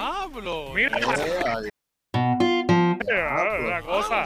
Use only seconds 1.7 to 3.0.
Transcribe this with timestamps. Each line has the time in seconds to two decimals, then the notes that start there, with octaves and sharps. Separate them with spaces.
2.14 B2
2.40 F4
2.69 F3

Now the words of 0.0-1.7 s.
Diablo. Mira, Eh,